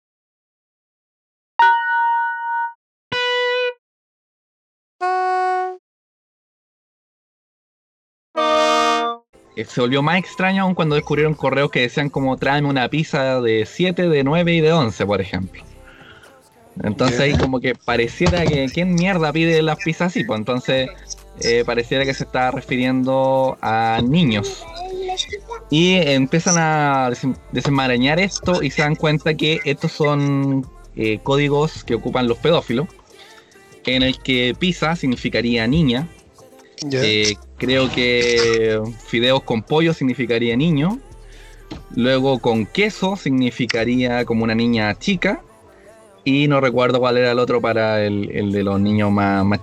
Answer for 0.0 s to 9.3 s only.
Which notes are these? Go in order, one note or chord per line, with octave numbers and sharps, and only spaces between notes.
A#5 F#6
B4
F#4
A#3 D#4 D#5 D6